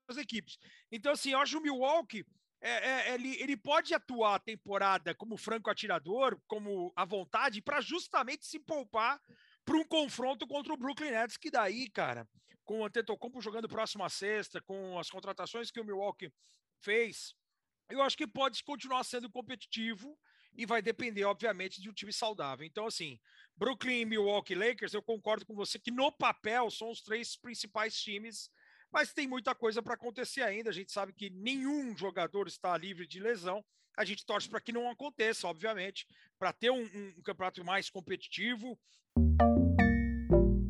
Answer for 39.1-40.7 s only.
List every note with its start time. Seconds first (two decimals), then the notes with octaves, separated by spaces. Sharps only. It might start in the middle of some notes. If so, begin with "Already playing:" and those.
39.17 D#2
39.40 A#3 D5
39.57 F2
39.78 C2 A#3 A6 A#6 C#7
40.30 A1 A#2 G3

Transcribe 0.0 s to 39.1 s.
equipes. Então, assim, eu acho que o Milwaukee é, é, ele, ele pode atuar a temporada como franco atirador, como à vontade, para justamente se poupar para um confronto contra o Brooklyn Nets, que daí, cara, com o Antetokounmpo jogando próxima sexta, com as contratações que o Milwaukee fez, eu acho que pode continuar sendo competitivo e vai depender, obviamente, de um time saudável. Então, assim, Brooklyn, Milwaukee, Lakers, eu concordo com você que no papel são os três principais times mas tem muita coisa para acontecer ainda. A gente sabe que nenhum jogador está livre de lesão. A gente torce para que não aconteça, obviamente, para ter um, um, campeonato mais competitivo,